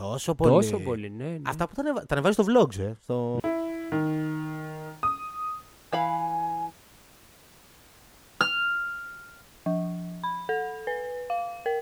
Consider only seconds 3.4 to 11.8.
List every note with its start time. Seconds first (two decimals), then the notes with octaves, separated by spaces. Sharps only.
3.44 E4
3.92 D#3
5.03 D#6
5.93 E3 F5 G#5 B5
8.41 F6
9.66 F3
10.24 B5
10.49 A4
10.87 B4
11.30 F5
11.66 A#4